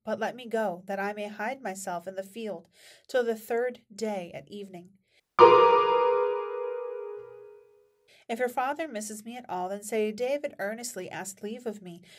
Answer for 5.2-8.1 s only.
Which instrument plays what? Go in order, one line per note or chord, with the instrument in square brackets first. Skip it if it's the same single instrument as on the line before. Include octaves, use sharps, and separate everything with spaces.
[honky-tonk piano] G#4 A#4 B4 A#5 C6 D6